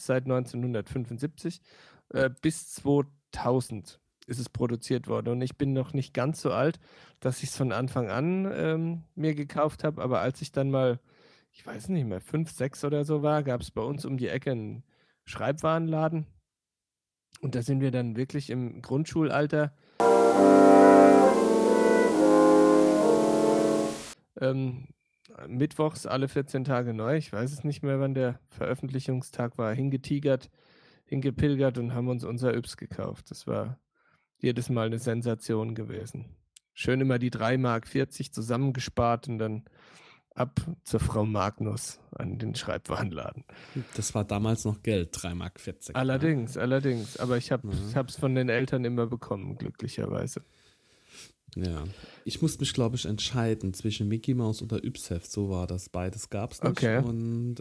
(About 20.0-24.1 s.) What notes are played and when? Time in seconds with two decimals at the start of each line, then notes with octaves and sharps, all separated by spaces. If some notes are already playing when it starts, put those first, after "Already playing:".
Already playing: C2 A#2 G3 A#3
20.31 G2 D3 G3 C4
20.76 B4
21.21 C2 A#2 F#3 A3 C5
21.65 B4
22.09 G#2 F3 G#3 C4
22.98 D#2 C#3 F3 A3 A#4
23.42 A4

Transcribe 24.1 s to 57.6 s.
ähm, mittwochs alle 14 Tage neu. Ich weiß es nicht mehr, wann der Veröffentlichungstag war. Hingetigert, hingepilgert und haben uns unser Yps gekauft. Das war jedes Mal eine Sensation gewesen. Schön immer die 3 Mark 40 zusammengespart und dann ab zur Frau Magnus an den Schreibwarenladen. Das war damals noch Geld, 3 Mark 40. Allerdings, ja. allerdings. Aber ich habe es von den Eltern immer bekommen, glücklicherweise. Ja, ich musste mich, glaube ich, entscheiden zwischen Mickey Mouse oder Ypsheft. So war das. Beides gab es nicht. Okay. Und